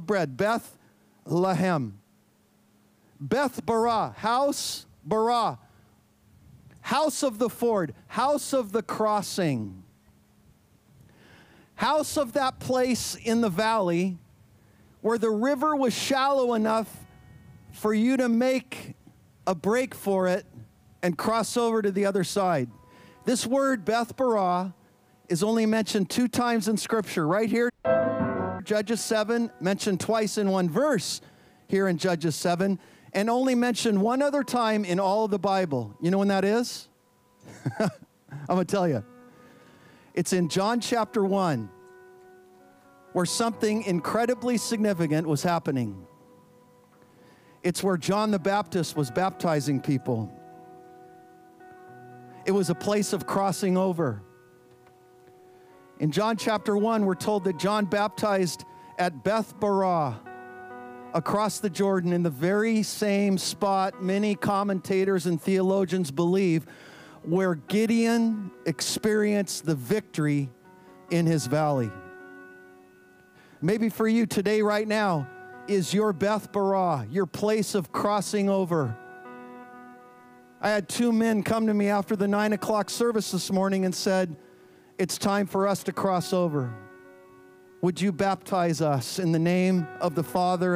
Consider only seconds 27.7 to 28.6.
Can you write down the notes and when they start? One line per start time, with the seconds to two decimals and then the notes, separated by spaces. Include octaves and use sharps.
27.85 A1 C5 E5
28.03 C4
28.20 G2
28.36 F#3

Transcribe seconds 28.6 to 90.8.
Judges 7, mentioned twice in one verse here in Judges 7, and only mentioned one other time in all of the Bible. You know when that is? I'm going to tell you. It's in John chapter 1, where something incredibly significant was happening. It's where John the Baptist was baptizing people. It was a place of crossing over. In John chapter 1, we're told that John baptized at Beth Barah across the Jordan in the very same spot many commentators and theologians believe where Gideon experienced the victory in his valley. Maybe for you today, right now, is your Beth Barah, your place of crossing over. I had two men come to me after the nine o'clock service this morning and said, It's time for us to cross over. Would you baptize us in the name of the Father